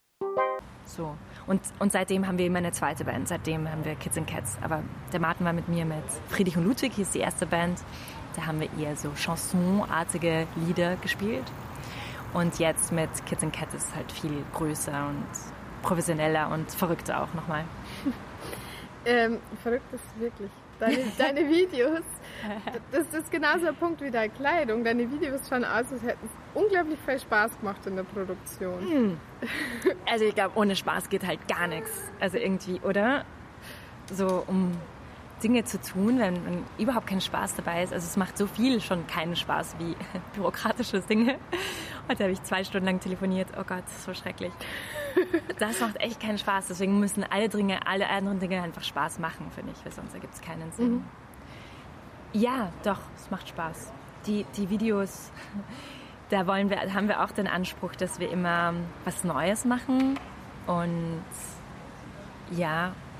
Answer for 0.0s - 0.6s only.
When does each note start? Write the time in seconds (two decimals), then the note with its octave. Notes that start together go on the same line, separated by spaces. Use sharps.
0.21 G4
0.37 C5 D#5 G5 C6